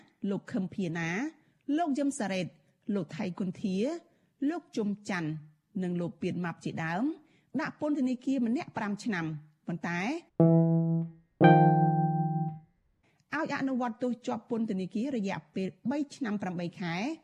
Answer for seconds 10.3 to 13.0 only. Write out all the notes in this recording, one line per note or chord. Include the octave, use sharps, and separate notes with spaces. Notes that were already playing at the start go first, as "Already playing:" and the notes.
E3
D#3 F3 G5